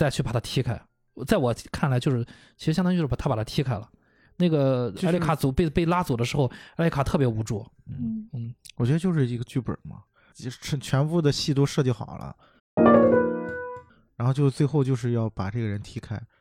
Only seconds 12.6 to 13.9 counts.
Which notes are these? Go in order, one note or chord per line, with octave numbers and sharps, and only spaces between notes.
F3 A#3 D#4 D#5
D5
C#5
C5
B4